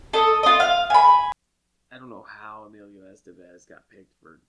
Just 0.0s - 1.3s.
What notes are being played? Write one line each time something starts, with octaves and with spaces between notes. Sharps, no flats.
A4 D#5
F4 D#5
F5
G#5 B5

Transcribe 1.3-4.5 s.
I don't know how Emilio Estevez got picked for